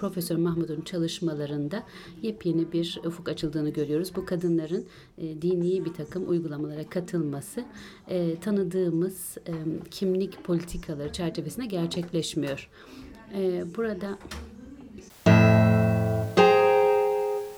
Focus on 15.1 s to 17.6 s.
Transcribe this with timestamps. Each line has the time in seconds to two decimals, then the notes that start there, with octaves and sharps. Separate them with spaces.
15.26 F2 A2 E5
16.37 G#4 C5 G5 A#5